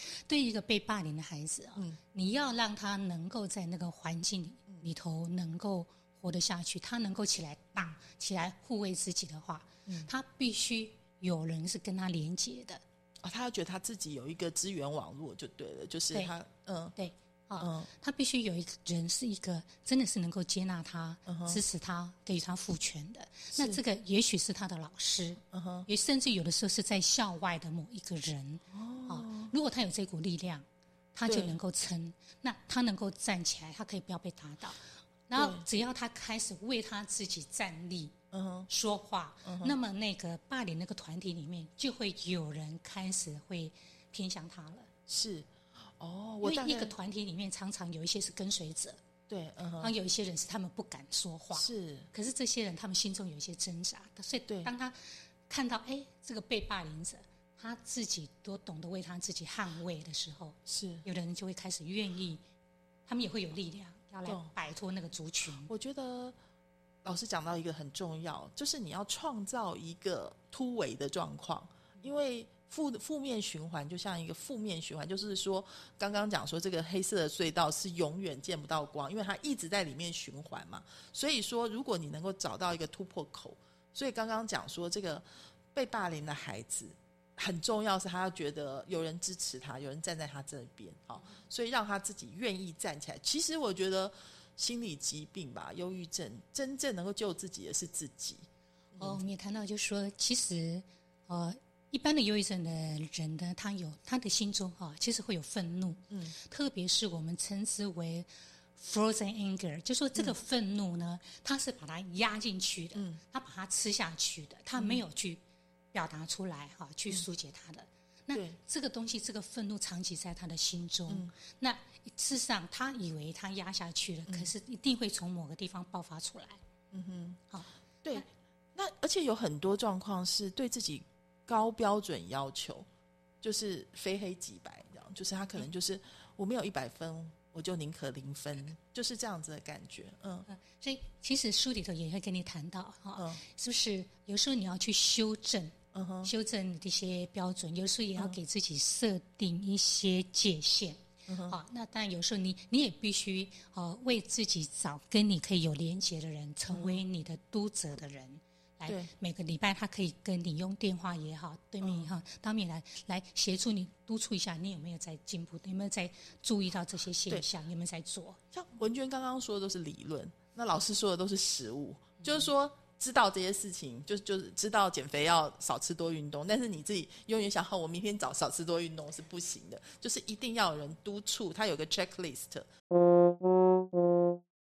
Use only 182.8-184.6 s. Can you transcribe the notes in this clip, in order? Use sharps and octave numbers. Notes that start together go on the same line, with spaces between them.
F3
F#3
F3